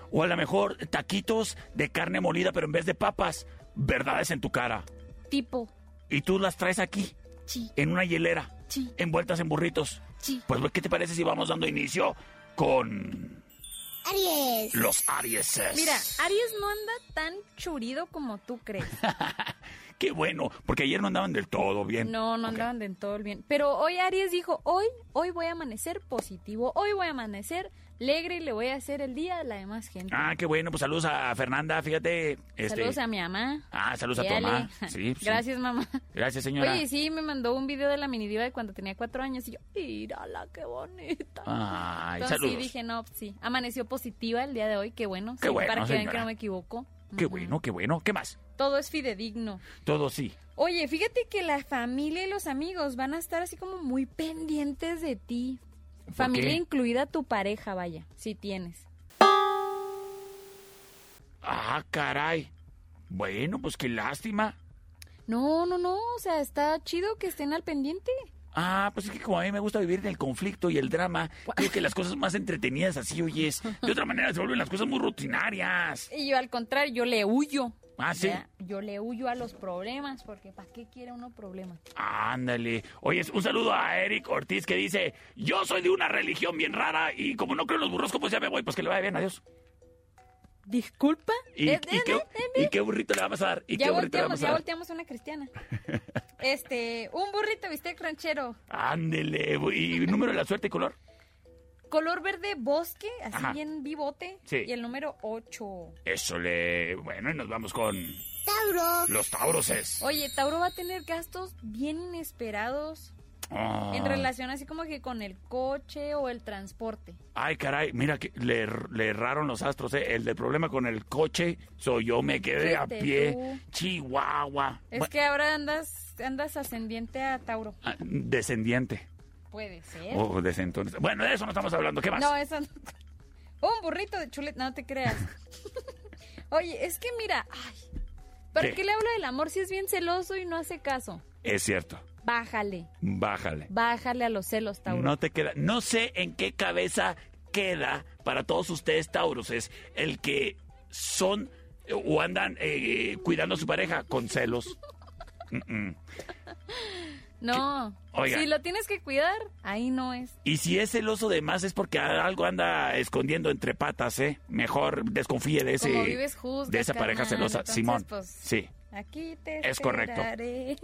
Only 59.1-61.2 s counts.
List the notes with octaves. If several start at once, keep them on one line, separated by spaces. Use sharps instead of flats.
G4 G#4